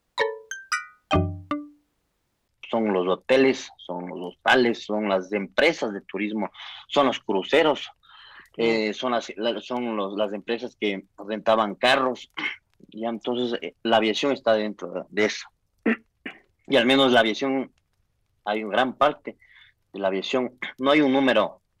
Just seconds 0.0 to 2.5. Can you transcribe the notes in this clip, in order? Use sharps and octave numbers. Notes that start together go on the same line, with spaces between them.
A4 A#4 C#5 A#5 B5
G6
D#6 F6 F#6 A#6 B6 D7
F#2 E3 D4 D#5 G5
D4